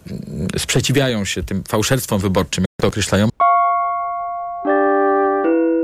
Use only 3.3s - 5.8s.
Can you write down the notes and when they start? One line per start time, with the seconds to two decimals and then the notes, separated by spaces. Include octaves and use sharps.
3.40 F5 C#6
4.65 D4 G4 D5 A6
5.44 E4 B4